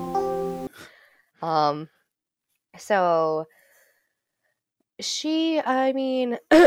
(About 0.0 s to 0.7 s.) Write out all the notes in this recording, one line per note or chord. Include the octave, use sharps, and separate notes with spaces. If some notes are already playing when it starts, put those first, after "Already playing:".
Already playing: F3 C4
G4